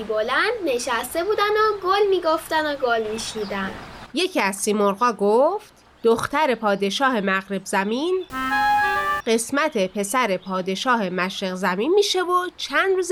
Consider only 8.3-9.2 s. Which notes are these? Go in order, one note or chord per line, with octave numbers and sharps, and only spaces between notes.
C4
G#5
G4
D5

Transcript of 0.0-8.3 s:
بلند نشسته بودن و گل می‌گفتن و گل میشنیدن یکی از سیمرغا گفت دختر پادشاه مغرب زمین